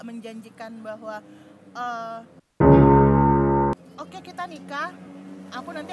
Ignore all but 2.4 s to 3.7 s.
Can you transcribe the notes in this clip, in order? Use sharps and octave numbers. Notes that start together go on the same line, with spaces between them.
C#2 C#3 G#3